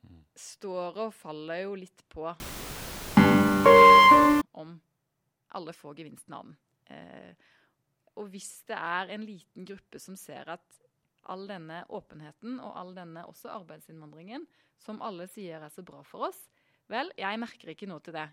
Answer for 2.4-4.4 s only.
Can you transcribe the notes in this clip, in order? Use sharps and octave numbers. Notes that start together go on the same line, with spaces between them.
G2
A#4 C#5 C6 C#6
D4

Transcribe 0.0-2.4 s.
står og faller jo litt på